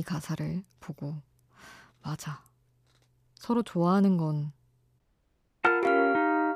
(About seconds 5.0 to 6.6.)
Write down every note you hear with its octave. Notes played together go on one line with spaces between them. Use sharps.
F4 A#4 F#5 A5 F6
C#4 G4 A#4 F5 F6
D#4